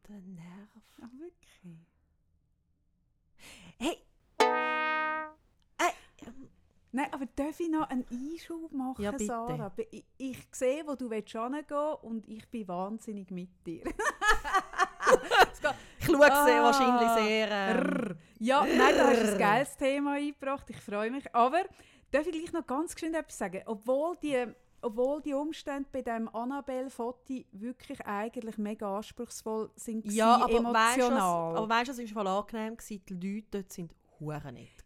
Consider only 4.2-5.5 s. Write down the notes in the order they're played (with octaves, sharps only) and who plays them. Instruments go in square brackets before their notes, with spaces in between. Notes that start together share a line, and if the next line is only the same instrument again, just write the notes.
[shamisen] B3 A4 [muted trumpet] D#4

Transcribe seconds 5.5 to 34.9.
äh, ähm, Nein, aber darf ich noch einen Einschub machen, Ja, bitte. Sarah? Ich, ich sehe, wo du hingehen willst und ich bin wahnsinnig mit dir. ich schaue sehr Ah. wahrscheinlich sehr... Ähm, ja, nein, da hast du ein geiles Thema eingebracht. Ich freue mich. Aber darf ich gleich noch ganz schnell etwas sagen? Obwohl die, obwohl die Umstände bei diesem Annabelle-Foti wirklich eigentlich mega anspruchsvoll sind, Ja, aber weißt emotional. aber weißt, du, es war voll angenehm, gewesen, die Leute dort sind hure nett.